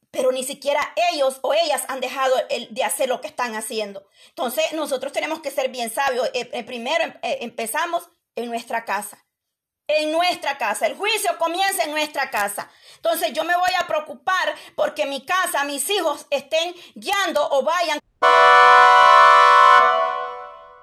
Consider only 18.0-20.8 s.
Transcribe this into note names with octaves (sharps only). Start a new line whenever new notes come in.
B4 D5 E5 F#5 C6 C#6